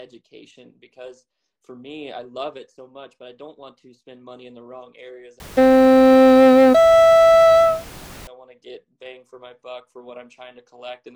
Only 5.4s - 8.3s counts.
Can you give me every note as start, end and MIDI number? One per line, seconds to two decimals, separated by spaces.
5.58 6.72 60
6.75 7.77 76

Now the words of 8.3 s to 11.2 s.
I want to get bang for my buck for what I'm trying to collect and